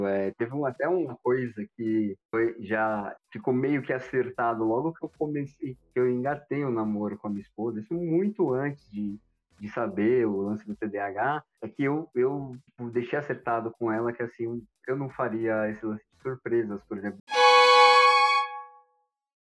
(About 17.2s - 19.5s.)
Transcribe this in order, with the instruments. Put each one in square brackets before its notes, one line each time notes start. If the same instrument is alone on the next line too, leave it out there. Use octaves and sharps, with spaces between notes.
[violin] B4 [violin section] G#5 C#6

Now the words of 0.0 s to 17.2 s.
É, teve até uma coisa que foi, já ficou meio que acertado logo que eu comecei, que eu engatei o um namoro com a minha esposa, isso muito antes de, de saber o lance do TDAH, é que eu, eu deixei acertado com ela que assim, eu não faria esse lance de surpresas, por exemplo,